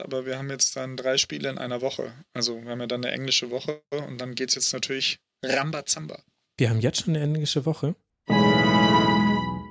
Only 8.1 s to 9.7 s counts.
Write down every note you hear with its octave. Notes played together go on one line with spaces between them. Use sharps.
B1 E2 A2 C#3 E3 G#3 G#5 B5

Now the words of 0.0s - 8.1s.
aber wir haben jetzt dann drei Spiele in einer Woche. Also wir haben ja dann eine englische Woche und dann geht es jetzt natürlich Rambazamba. Wir haben jetzt schon eine englische Woche?